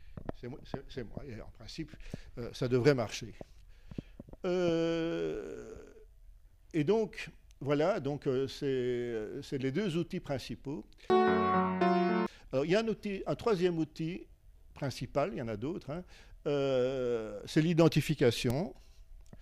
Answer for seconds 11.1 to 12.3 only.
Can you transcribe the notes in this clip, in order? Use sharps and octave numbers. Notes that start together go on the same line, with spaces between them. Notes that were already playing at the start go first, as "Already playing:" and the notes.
Already playing: A3 F#4
F#2
F#3
F#3 F4
A3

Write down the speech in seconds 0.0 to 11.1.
C'est moi. Et en principe, euh, ça devrait marcher. Euh, et donc, voilà, donc euh, c'est les deux outils principaux.